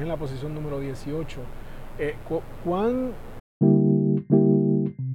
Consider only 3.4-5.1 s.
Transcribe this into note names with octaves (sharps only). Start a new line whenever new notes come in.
D3 G3 A#3 E4 G4
D3 G3 A#3 E4 G4
C3